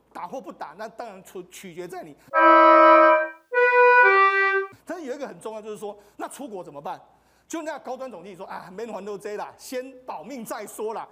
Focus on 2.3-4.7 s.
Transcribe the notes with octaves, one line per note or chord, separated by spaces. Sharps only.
E4 C#5 D#5 E5 G5 B5
B4
G4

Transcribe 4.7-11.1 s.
但是有一个很重要，就是说，那出国怎么办？就那高端总经理说啊，没还都这啦，先保命再说啦。